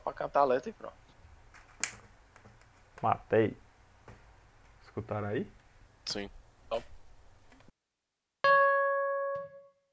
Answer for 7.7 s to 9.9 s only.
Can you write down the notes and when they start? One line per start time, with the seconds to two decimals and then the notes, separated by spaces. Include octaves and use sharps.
8.44 C#5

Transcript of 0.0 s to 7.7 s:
pra cantar a letra e pronto. Matei. Escutaram aí? Sim.